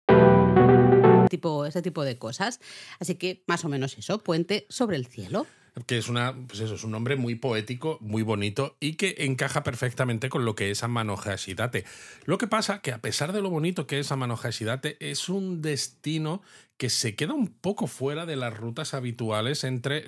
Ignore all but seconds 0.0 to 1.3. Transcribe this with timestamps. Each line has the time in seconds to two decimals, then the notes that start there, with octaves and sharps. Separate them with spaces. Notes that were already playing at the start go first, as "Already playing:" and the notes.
0.09 E2 B2 F#3 A3 G4 B4
0.56 G3 F#4
0.60 B2
0.69 G4
0.92 G4
1.04 B2 F#3 A3 F#4 A4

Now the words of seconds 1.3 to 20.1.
tipo, este tipo de cosas. Así que más o menos eso, puente sobre el cielo que es una pues eso es un nombre muy poético muy bonito y que encaja perfectamente con lo que es Amano Hashidate. Lo que pasa que a pesar de lo bonito que es Amano Hashidate es un destino que se queda un poco fuera de las rutas habituales entre